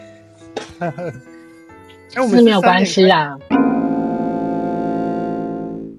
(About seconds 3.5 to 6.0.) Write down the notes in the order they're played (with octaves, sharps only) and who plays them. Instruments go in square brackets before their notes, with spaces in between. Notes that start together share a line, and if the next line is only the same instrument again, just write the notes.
[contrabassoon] A1 [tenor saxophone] F3 [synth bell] A#3 C4 C#4